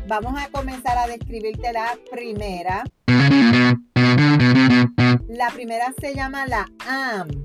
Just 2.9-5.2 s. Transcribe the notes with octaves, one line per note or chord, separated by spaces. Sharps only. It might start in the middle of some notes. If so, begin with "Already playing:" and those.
B2
C#3
C#3
A#2
B2
B2
D3
B2
C3
B2
B2